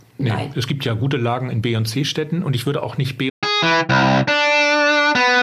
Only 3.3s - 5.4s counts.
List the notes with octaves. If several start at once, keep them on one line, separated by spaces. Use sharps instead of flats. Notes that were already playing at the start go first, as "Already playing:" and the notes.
G#4
E3
C2
D4
B3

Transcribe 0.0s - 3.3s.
Nee, Nein. es gibt ja gute Lagen in B- und C-Städten und ich würde auch nicht B-